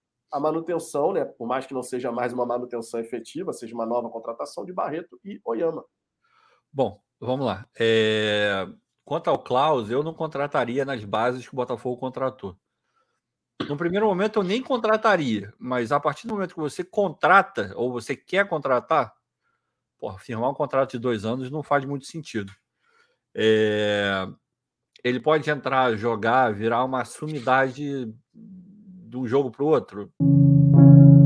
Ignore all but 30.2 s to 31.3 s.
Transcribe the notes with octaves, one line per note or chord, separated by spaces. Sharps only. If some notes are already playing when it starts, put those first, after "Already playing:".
Already playing: C#3 E3 C#4
C#3 E3 C#4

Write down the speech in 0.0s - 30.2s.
a manutenção, né, por mais que não seja mais uma manutenção efetiva, seja uma nova contratação de Barreto e Oyama. Bom, vamos lá. É... Quanto ao Klaus, eu não contrataria nas bases que o Botafogo contratou. No primeiro momento, eu nem contrataria, mas a partir do momento que você contrata ou você quer contratar, porra, firmar um contrato de dois anos não faz muito sentido. É... Ele pode entrar, jogar, virar uma sumidade de um jogo para o outro?